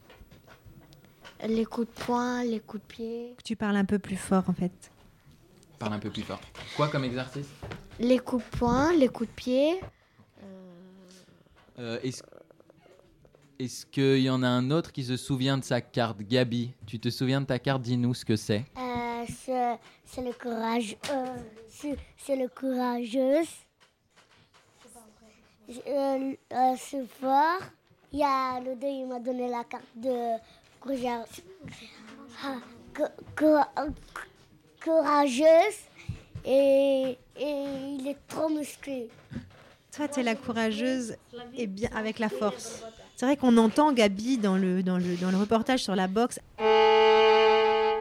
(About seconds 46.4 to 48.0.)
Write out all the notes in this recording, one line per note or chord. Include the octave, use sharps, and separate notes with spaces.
A3 G#4